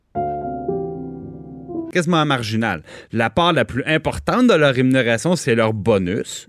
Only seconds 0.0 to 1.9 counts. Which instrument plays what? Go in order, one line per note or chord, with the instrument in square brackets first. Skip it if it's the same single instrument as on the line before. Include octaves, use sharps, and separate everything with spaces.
[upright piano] D2 F5
C3 F5
E3 G4
C3
D2
C3
F4
E4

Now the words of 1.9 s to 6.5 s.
quasiment marginal. La part la plus importante de leur rémunération, c'est leur bonus.